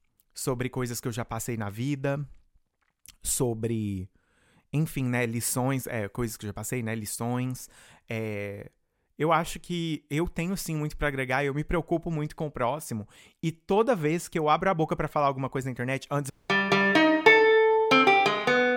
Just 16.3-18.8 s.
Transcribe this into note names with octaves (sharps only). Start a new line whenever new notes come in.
G3
G3
D#4
A4
C4
G4
G#3
B3